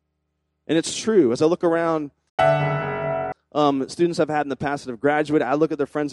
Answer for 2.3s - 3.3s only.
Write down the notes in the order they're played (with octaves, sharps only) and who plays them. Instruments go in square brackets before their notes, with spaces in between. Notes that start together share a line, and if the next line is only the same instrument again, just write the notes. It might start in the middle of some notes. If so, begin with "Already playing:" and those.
[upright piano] D3 E5 F#5
F#1
F#1
F#1